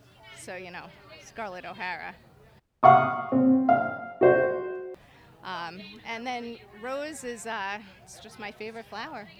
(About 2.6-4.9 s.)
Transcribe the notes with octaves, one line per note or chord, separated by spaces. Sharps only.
F5 F#5 C#6 D#6
C4
F5
F#4 C5